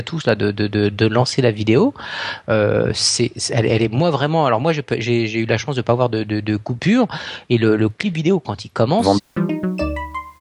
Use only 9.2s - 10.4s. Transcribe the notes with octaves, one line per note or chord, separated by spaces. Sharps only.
E3 F3 G3
D#4
F#3
D2 D#4 D5 E7
B5
C6